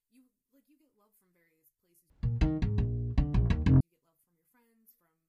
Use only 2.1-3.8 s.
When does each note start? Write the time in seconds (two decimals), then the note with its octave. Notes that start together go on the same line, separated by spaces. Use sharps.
2.23 A#2
2.41 D#3
2.62 G#2
2.78 A#1
3.18 D3
3.34 A#1
3.50 D#2
3.66 F1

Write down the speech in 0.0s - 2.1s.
you, like you get love from various places.